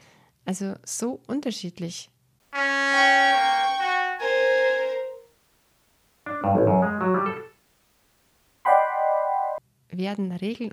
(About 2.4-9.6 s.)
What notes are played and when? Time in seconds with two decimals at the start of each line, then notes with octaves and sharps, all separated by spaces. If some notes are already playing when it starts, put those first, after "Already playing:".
2.54 C#4
2.92 G5 C#6
3.34 A#3
3.79 F#4
4.20 A#4 C5 G#5
6.26 D4
6.44 G2
6.55 A1
6.67 F#2
6.82 G#3
7.01 F#3
7.14 G3
7.26 A4
8.65 D5 D#5 F#5 G5 B5 C6